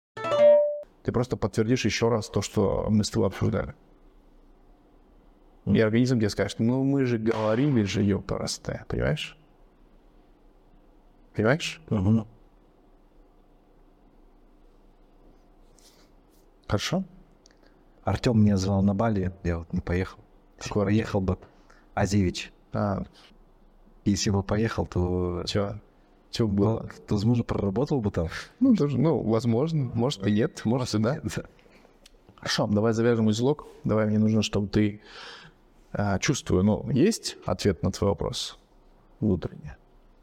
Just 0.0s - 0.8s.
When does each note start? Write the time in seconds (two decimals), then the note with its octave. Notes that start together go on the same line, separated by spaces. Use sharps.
0.17 A4
0.24 E4
0.31 D5
0.39 A#3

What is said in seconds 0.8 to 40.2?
Ты просто подтвердишь еще раз то, что мы с тобой обсуждали. И организм тебе скажет, ну мы же говорили же, ёпарасте, понимаешь? Понимаешь? Хорошо? Артем меня звал на Бали, я вот не поехал. Если Какой поехал бы Азевич. А, Если бы поехал, то, чё? Чё было? то возможно, проработал бы там. Ну, тоже, ну, возможно, может и нет, может и да. Хорошо, давай завяжем узелок. Давай, мне нужно, чтобы ты... а, чувствую, ну, есть ответ на твой вопрос? внутреннее.